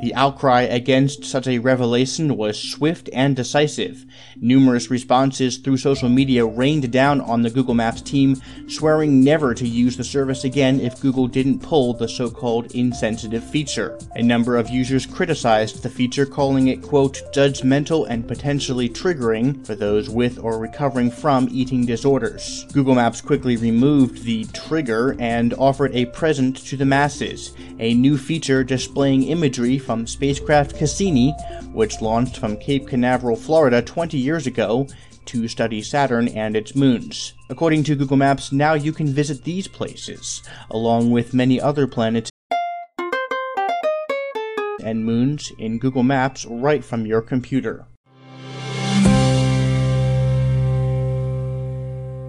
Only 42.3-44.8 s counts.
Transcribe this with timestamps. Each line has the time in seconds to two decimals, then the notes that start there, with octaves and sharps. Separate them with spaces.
42.51 F5
42.99 F4
43.12 C5
43.31 C5
43.57 G4
43.69 F5
43.83 D#5
44.09 C#5
44.35 A4
44.57 G#4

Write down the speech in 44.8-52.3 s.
and moons, in Google Maps right from your computer.